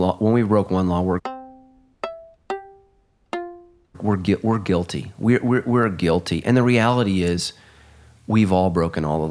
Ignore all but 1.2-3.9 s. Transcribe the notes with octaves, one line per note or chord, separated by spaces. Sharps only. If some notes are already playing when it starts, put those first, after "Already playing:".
C4
E5
G4
F4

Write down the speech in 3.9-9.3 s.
we're, we're guilty we're, we're we're guilty and the reality is we've all broken all of